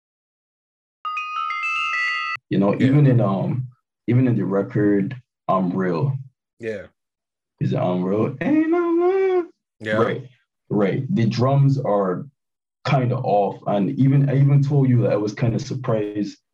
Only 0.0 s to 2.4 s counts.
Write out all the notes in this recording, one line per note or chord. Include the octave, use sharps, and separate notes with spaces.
D#6
D#7
E6
C7
E7
F7
B6
C7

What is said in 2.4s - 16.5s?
You know, Yeah. even in um even in the record I'm real. yeah Is it unreal? Ain't no love. yeah Right, right. The drums are kind of off, and even I even told you that I was kind of surprised